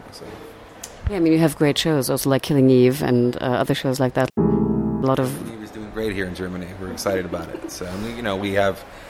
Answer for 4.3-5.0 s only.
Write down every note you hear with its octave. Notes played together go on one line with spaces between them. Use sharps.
C#2 C3 E3 A3 G#4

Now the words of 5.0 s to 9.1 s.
A lot of Killing Eve is doing great here in Germany. We're excited about it. So, I mean, you know, we have